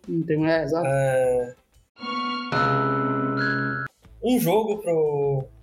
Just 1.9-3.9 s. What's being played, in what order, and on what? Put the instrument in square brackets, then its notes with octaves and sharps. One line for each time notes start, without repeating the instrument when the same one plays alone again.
[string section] B3 C#6 F6
[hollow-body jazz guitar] C#2 [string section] C3 [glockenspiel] E6 F#6
[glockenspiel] F6 F#6 G#6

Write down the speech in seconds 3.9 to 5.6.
um jogo pro,